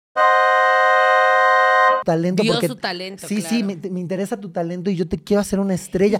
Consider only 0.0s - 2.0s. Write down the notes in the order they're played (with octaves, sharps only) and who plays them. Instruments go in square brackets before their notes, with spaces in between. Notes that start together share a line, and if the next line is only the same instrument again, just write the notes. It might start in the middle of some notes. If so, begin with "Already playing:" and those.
[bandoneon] C5 D#5 F#5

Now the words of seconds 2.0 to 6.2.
talento. Vio porque, su talento, Sí, sí, me, me interesa tu talento y yo te quiero hacer una estrella.